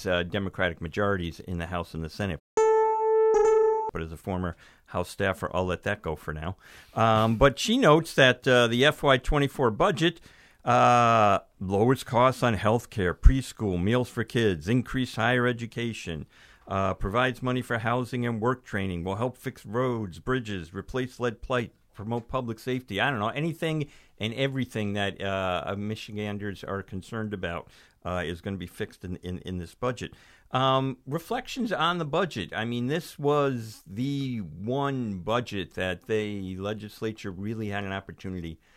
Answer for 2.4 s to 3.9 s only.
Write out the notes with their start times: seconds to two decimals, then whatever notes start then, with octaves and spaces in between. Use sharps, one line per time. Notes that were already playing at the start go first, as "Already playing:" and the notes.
2.57 A4
3.34 G#4
3.45 A4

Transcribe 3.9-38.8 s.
But as a former House staffer, I'll let that go for now. Um, but she notes that uh, the FY24 budget uh, lowers costs on health care, preschool, meals for kids, increase higher education. Uh, provides money for housing and work training, will help fix roads, bridges, replace lead plate, promote public safety. I don't know anything and everything that uh, Michiganders are concerned about uh, is going to be fixed in, in, in this budget. Um, reflections on the budget. I mean, this was the one budget that the legislature really had an opportunity